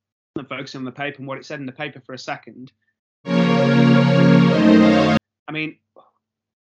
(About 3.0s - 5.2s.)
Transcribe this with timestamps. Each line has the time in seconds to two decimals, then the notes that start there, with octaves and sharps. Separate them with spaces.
3.24 C#3 F3 A#3 A#4 C#5
4.48 F#2 D#3 A3 D#4 C5 D#5
4.79 C#5 F5